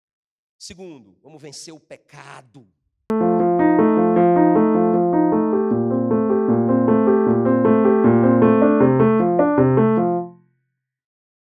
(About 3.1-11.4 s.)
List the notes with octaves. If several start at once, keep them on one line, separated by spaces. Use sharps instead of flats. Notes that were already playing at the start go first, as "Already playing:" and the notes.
Already playing: A3
F3
F3
D#4
A3
F3
F3
D#4
A3
F3
F3
D#4
A3
G4
A#2
C4
A3
G4
A#2
C4
A3
G4
A#2
C4
A3
G4
A#2
C4
A3
D4
C3
A3
F3
D4
C3
A3
F3